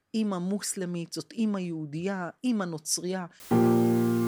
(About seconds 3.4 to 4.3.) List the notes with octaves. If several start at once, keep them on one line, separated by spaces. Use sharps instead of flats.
A#2 F3 A#3 G4